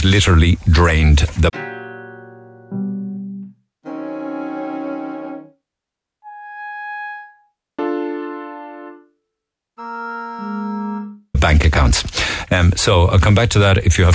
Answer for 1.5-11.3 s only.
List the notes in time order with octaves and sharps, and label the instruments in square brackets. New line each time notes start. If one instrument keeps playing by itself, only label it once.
[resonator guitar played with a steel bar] A#2 F#3 G4
[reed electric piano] B2 G3
[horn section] D#3 F#3 C4 C#4
[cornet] G#5
[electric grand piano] D4 F4 A4
[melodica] A#3 A#4 E6
[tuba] G#3